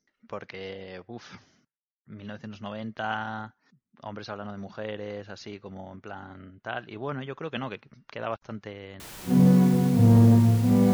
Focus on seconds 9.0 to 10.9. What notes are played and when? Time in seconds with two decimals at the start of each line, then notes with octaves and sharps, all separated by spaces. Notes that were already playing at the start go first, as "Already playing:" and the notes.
9.25 C#3 F#3 B3
9.93 A2 F3 A#3
10.60 G3 B3